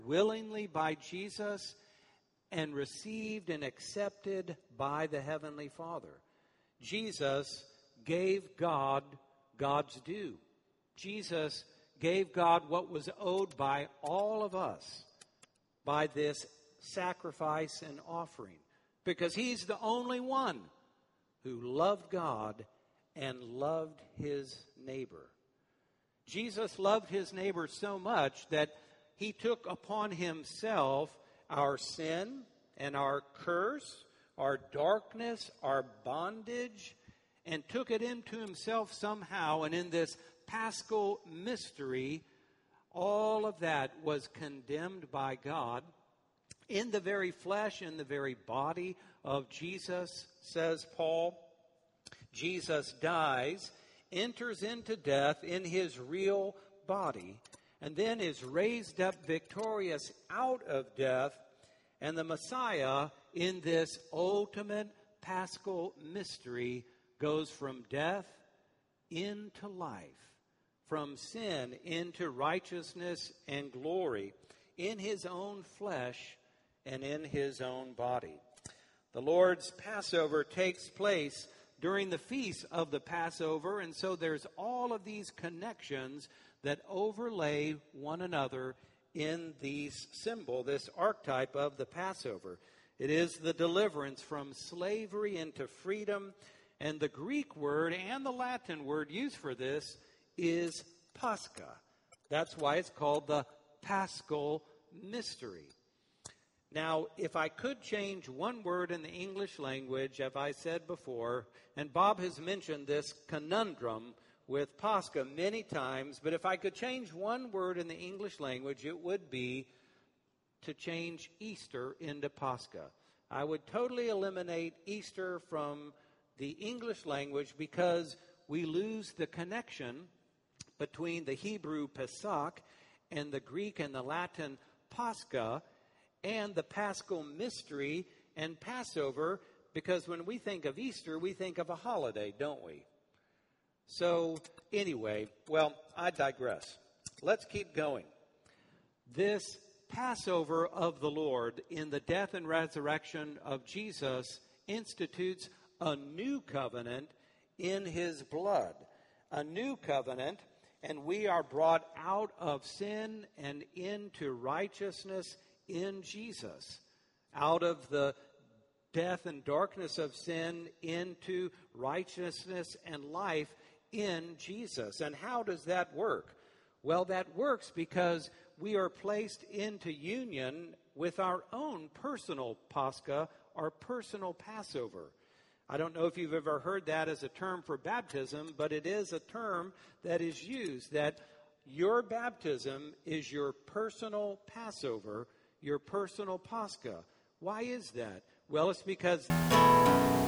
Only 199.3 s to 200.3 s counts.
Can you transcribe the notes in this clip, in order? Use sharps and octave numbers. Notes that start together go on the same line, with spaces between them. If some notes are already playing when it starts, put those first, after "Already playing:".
Already playing: E2
B2 A3 E4 G#4
F#2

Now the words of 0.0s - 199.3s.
willingly by Jesus and received and accepted by the Heavenly Father. Jesus gave God God's due. Jesus gave God what was owed by all of us by this sacrifice and offering because he's the only one who loved God and loved his neighbor. Jesus loved his neighbor so much that he took upon himself our sin and our curse, our darkness, our bondage, and took it into himself somehow. And in this paschal mystery, all of that was condemned by God in the very flesh, in the very body of Jesus, says Paul. Jesus dies, enters into death in his real body, and then is raised up victorious out of death. And the Messiah, in this ultimate paschal mystery, goes from death into life, from sin into righteousness and glory in his own flesh and in his own body. The Lord's Passover takes place during the feast of the Passover, and so there's all of these connections that overlay one another in these symbol, this archetype of the Passover. It is the deliverance from slavery into freedom, and the Greek word and the Latin word used for this is Pascha. That's why it's called the Paschal Mystery. Now, if I could change one word in the English language, as I said before, and Bob has mentioned this conundrum with Pascha many times, but if I could change one word in the English language, it would be to change Easter into Pascha. I would totally eliminate Easter from the English language because we lose the connection between the Hebrew Pesach and the Greek and the Latin Pascha and the paschal mystery and Passover because when we think of Easter, we think of a holiday, don't we? So, anyway, well, I digress. Let's keep going. This Passover of the Lord in the death and resurrection of Jesus institutes a new covenant in his blood. A new covenant, and we are brought out of sin and into righteousness in Jesus, out of the death and darkness of sin into righteousness and life in Jesus. And how does that work? Well, that works because we are placed into union with our own personal Pascha, our personal Passover. I don't know if you've ever heard that as a term for baptism, but it is a term that is used that your baptism is your personal Passover your personal Pascha. Why is that? Well, it's because